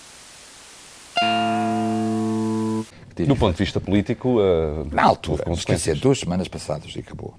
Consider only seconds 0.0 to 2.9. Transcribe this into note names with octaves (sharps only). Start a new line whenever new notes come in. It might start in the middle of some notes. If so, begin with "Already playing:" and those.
A2 F5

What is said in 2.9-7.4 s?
que teve. Do efeito. ponto de vista político, uh, na altura, esqueci, duas semanas passadas e acabou.